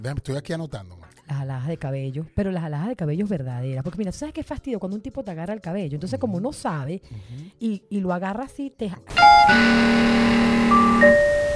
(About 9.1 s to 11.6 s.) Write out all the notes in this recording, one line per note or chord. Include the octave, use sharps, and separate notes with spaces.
F5 G#5 F6
G3 A#3 F#6
D6
D5 A#6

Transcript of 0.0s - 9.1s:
Déjame- estoy aquí anotando. Moni. Las alajas de cabello, pero las alajas de cabello verdaderas. Porque mira, ¿tú sabes qué fastidio cuando un tipo te agarra el cabello? Entonces, como no sabe y, y lo agarra así, te,